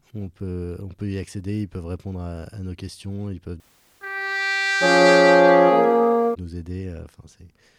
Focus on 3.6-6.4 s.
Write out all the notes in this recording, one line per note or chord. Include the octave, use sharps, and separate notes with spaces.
G4
F3 C#4 G#4
A#3